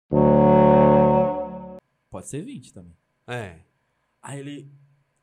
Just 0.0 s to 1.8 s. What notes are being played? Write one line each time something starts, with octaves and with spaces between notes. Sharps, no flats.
D2 F#3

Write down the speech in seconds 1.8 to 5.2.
Pode ser 20 também. É. Aí ele.